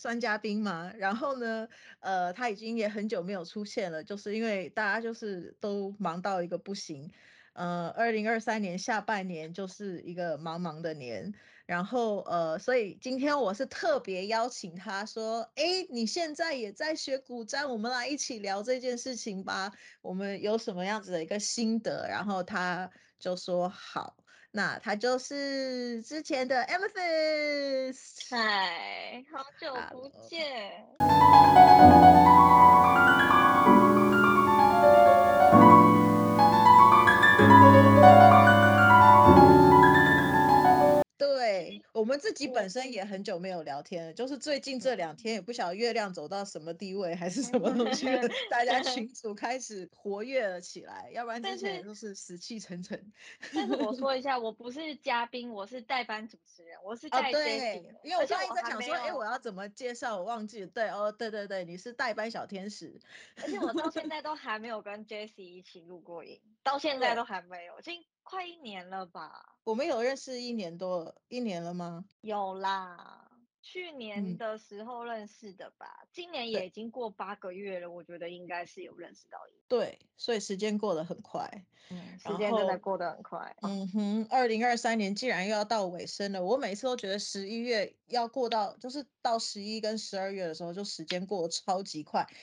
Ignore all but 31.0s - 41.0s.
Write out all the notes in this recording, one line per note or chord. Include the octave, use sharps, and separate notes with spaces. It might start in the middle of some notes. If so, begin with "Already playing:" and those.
Already playing: F#2 D3 B3 G#5
A5
B5
G#5
G#5
F#5
G#5
F2 F3 B3 D4 F#5
G#5
F#5
A5
B5
C#6
B5
B5
C#6
D6
F6
F#6
G#6
D6
C#6
C#6
B2 G#3 D4 B5
C#6
D6
F6
D6
C#6
A5
G#5
F5
D5
F5
C#5
F5
F#5
A2 F3 B3 D4 C#6
B5
C#6
G#5
A5
B5
C#6
D6
G#6
A6
G#2 G#3 C#4 G#6
B5
C#5
C#5
C#5
D5
F#5
F5
F#5
D6
F#6
F#6
F6
B5
A5
B5
C#6
F2 D3 F#3 C#4 A5
G#5
A5
A5
B5
G#6
A6
A6
G#6
A5
G#5
F#5
D5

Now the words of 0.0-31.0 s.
算嘉宾吗？然后呢，呃，他已经也很久没有出现了，就是因为大家就是都忙到一个不行。呃，二零二三年下半年就是一个忙忙的年，然后呃，所以今天我是特别邀请他说，哎，你现在也在学古占，我们来一起聊这件事情吧。我们有什么样子的一个心得？然后他就说好。那他就是之前的 Amethyst，嗨，好久不见。